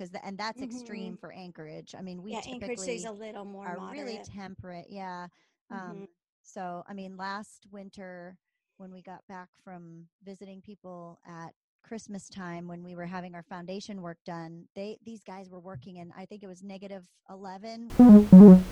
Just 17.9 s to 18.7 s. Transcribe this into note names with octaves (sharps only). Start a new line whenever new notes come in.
B3
G#3
F#3
G#3
F#3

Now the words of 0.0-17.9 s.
because and that's mm-hmm. extreme for Anchorage. I mean, we yeah, typically Anchorage is a little more are moderate. really temperate. Yeah, um, mm-hmm. So, I mean, last winter when we got back from visiting people at Christmas time when we were having our foundation work done, they these guys were working and I think it was negative 11